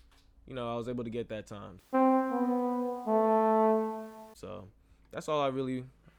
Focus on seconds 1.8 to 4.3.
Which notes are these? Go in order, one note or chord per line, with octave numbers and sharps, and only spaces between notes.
C4
B3
A3